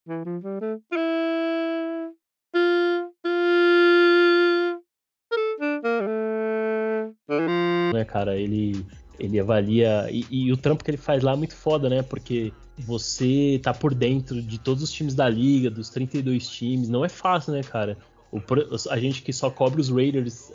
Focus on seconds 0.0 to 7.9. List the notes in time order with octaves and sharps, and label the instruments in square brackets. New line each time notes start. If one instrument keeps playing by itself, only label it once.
[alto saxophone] E3
F3
G3
A3
F4
E4
F4
F4
A#4
A4
D4
A#3
G3
A3
D3
E3
F3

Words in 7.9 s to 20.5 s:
né, cara? Ele, ele avalia. E, e, o trampo que ele faz lá é muito foda, né? Porque você tá por dentro de todos os times da liga, dos 32 times. Não é fácil, né, cara? O, a gente que só cobre os Raiders,